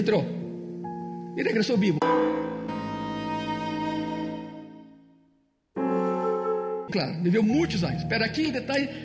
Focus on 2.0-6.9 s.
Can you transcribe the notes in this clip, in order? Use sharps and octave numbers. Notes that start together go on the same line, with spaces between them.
A1 D#4 B4 C5 G5
G#2 D#4
F#3 C4 A4 G#5